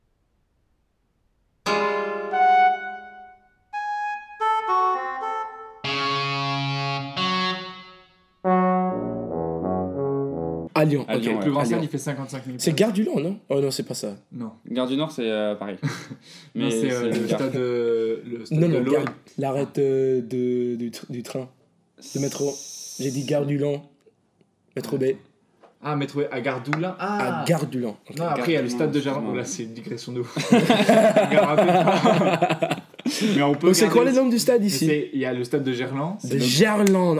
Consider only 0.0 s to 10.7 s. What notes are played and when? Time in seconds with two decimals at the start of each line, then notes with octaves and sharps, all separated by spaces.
1.66 G3 G#3 F4
2.33 F#5
3.73 G#5
4.40 A4
4.68 F#4
4.94 C4
5.22 A4
5.85 C#3
7.17 F#3
8.45 F#3
8.92 A#1
9.28 E2
9.61 F#2
9.94 C#3
10.30 E2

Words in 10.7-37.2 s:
À Lyon, À ok. Lyon, Le ouais. plus grand à stade, il fait 55 000 C'est. Gare du Lyon, non? Oh non, c'est pas ça. Non. Gare du Nord, c'est euh, pareil. Non, c'est euh, le stade, le Non, non, l'arrête de, du, tr- du train. de métro. J'ai dit Gare du Lyon. Métro B. Ah, métro à Gare Doulin. Ah, À Gare du. Ok. Non, après, il y a le stade de. Oh là, c'est une digression de ouf. Mais on peut. Donc c'est quoi les noms du stade Mais ici Il y a le stade de Gerland. c'est De Gerland.